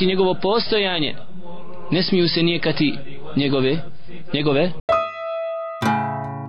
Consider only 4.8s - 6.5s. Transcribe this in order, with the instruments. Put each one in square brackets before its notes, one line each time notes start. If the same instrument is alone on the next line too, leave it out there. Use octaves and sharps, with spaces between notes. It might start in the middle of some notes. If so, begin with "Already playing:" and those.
[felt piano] E5 D#6
[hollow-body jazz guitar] A2 C#3